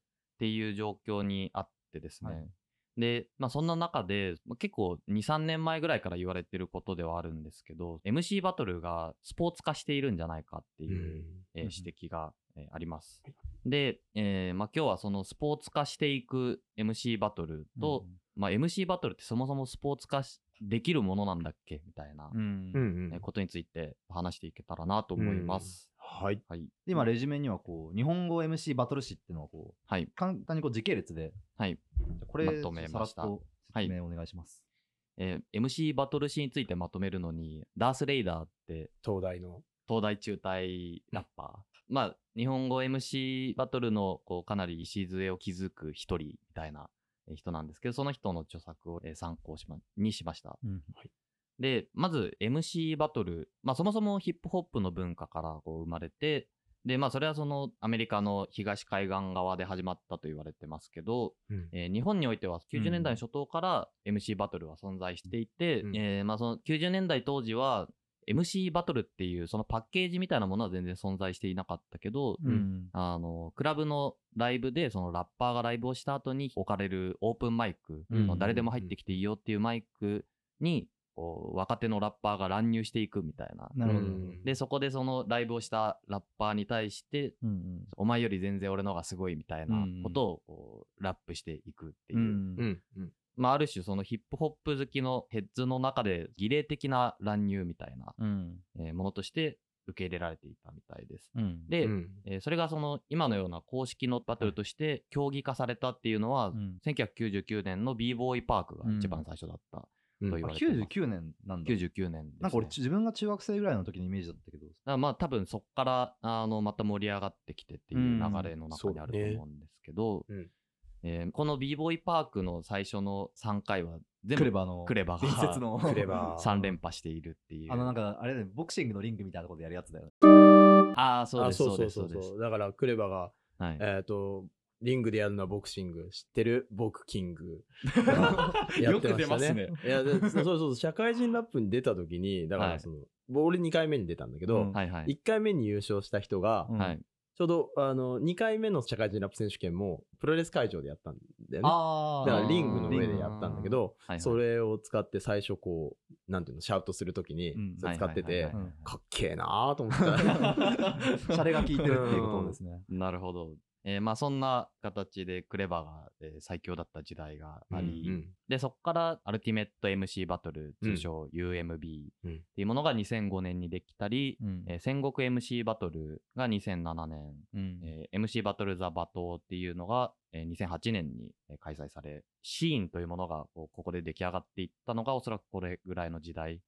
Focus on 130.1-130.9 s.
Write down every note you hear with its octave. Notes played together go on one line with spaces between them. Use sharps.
G3 D#4 D5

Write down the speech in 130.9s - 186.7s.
ああ、そうです、あそうです、そうです。だから、クレバが、はい。えっ、と、リングでやるのはボクシング。知ってる？ボクキング。やってましたね。よく出ますねいや、で そうそうそう、社会人ラップに出た時に、だかはいらその、俺2回目に出たんだけど、うんはいはい。1回目に優勝した人が。ちょうど、あの、2回目の社会人ラップ選手権も、プロレス会場でやったん だよね。あだからリングの上でやったんだけど、はいはいそれを使って最初こう、なんていうの、シャウトするときにうん、それ使っててかっけえなーと思った。シャレが効いてるっていうことですね。なるほど。えーまあそんな形でクレバが、えー最強だった時代があり、うんで、そこからアルティメット MC バトル、通称 UMB うん。っていうものが2005年にできたり、うん。えー戦国 MC バトルが2007年、うん。えー MC バトルザ・バトーっていうのが、えー2008年にえー開催され、シーンというものがこうここで出来上がっていったのがおそらくこれぐらいの時代。